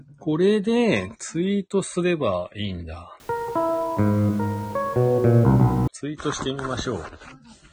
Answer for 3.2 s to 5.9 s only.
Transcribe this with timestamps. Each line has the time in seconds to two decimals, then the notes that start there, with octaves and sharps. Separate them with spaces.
3.29 A#4
3.56 E4
3.99 G#2
4.40 A#4
4.75 C#5
4.96 B2
5.24 A#2
5.45 C2
5.60 B1